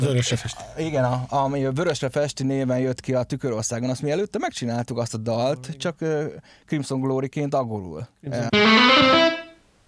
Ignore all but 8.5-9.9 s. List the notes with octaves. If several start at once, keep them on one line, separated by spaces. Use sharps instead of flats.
G#3
A3
B3
C4
D4
C4
E4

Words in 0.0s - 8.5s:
Vörösre fest. Igen, a, ami a Vörösre Festi néven jött ki a Tükörországon, azt mi előtte megcsináltuk azt a dalt, csak uh, Crimson Glory-ként angolul. Crimson